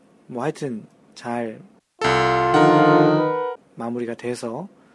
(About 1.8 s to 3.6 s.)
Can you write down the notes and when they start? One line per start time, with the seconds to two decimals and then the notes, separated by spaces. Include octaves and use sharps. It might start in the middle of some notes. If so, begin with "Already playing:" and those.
2.01 C2 F4 A4
2.54 D3 D#3 F3 A#4 F#5
3.18 B4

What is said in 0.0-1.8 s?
뭐 하여튼 잘